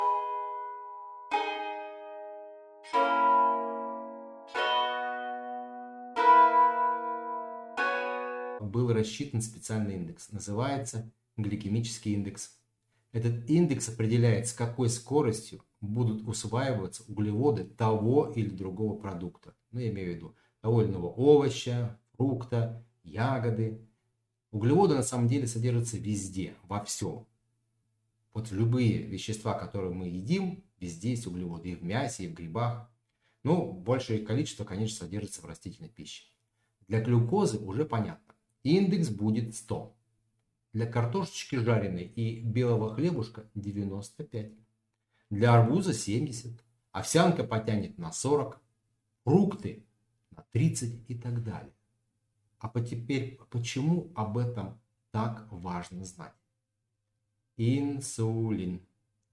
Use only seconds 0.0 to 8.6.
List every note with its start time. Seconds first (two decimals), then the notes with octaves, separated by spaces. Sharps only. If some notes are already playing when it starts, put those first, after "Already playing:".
Already playing: G#4 B4 D#5
1.31 D#4 G#4 D#5
2.93 A#3 C#4 E4
4.55 B3 F#4 B4 D#5
6.16 A#3 E4 B4 E5
7.77 B3 F#4 C#5 G#5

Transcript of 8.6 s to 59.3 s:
был рассчитан специальный индекс. Называется гликемический индекс. Этот индекс определяет, с какой скоростью будут усваиваться углеводы того или другого продукта. Ну, я имею в виду того или иного овоща, фрукта ягоды. Углеводы на самом деле содержатся везде, во всем. Вот любые вещества, которые мы едим, везде есть углеводы. И в мясе, и в грибах. Но большее количество, конечно, содержится в растительной пище. Для глюкозы уже понятно. Индекс будет 100. Для картошечки жареной и белого хлебушка 95. Для арбуза 70. Овсянка потянет на 40. Фрукты на 30 и так далее. А теперь почему об этом так важно знать? Инсулин.